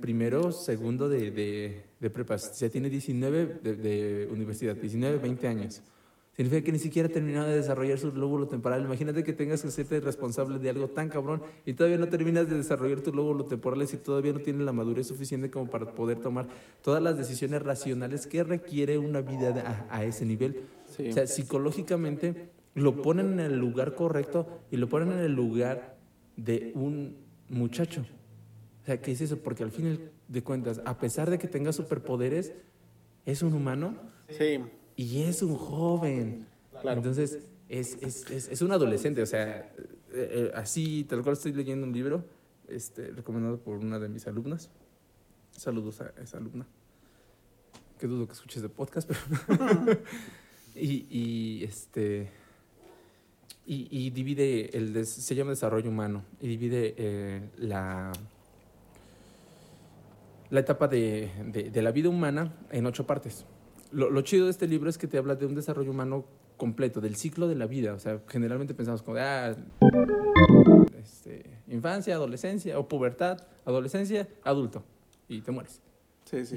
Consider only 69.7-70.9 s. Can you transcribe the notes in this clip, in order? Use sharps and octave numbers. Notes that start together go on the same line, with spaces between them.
C#3 G3 A3 B3 G5
B3 D5
G#4
F2 E3 D#4 C5 C6 A6
C3 F3 G3 A3 B3 D4
F3 G3 A3 D#4 E4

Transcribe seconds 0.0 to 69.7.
primero, segundo de, de, de prepa. Ya tiene 19 de, de universidad, 19, 20 años. Significa que ni siquiera ha terminado de desarrollar su lóbulo temporal. Imagínate que tengas que hacerte responsable de algo tan cabrón y todavía no terminas de desarrollar tu lóbulo temporal y todavía no tienes la madurez suficiente como para poder tomar todas las decisiones racionales que requiere una vida de- a, a ese nivel. Sí. O sea, psicológicamente lo ponen en el lugar correcto y lo ponen en el lugar de un muchacho. O sea, ¿qué es eso? Porque al fin de cuentas, a pesar de que tenga superpoderes, es un humano Sí, y es un joven. Claro. Entonces, es, es, es, es un adolescente. O sea, eh, eh, así, tal cual estoy leyendo un libro este, recomendado por una de mis alumnas. Saludos a esa alumna. Que dudo que escuches de podcast, pero. y, y este. Y, y divide, el des- se llama desarrollo humano, y divide eh, la, la etapa de, de- de la vida humana en ocho partes. Lo, lo chido de este libro es que te habla de un desarrollo humano completo, del ciclo de la vida. O sea, generalmente pensamos como, ah,